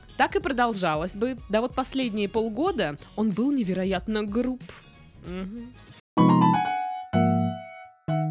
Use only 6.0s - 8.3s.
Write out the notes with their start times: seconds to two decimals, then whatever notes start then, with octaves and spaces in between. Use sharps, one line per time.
6.17 C3 F3 G#3 B3 D#4 B5 C#6
6.29 A#5 C6
6.41 A5 B5
6.53 F#5 G#5
6.65 F#5 G#5
7.13 G#2 F3 A#3 E5 F#5
8.08 D#3 E5 F#5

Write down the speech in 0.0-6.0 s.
так и продолжалось бы. Да вот последние полгода он был невероятно груб. Мгм.